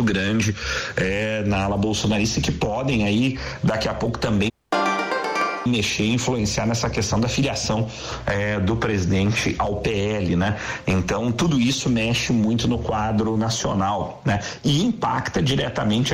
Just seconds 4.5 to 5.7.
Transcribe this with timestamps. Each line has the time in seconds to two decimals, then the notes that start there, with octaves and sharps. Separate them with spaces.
4.72 G3 D4 F4
4.86 G4
4.99 A#4
5.11 C5
5.24 A4
5.35 G4
5.41 F4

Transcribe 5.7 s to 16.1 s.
mexer, influenciar nessa questão da filiação eh, do presidente ao PL, né? Então tudo isso mexe muito no quadro nacional, né? E impacta diretamente